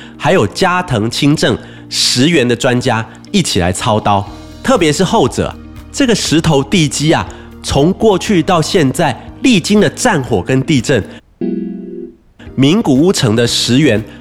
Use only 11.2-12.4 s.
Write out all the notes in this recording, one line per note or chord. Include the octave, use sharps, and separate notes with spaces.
F#3 G#3 B3 E4 F4 G4